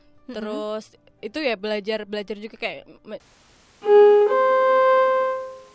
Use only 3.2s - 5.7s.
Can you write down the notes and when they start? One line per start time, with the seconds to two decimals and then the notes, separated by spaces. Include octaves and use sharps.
3.85 G#4
4.31 C5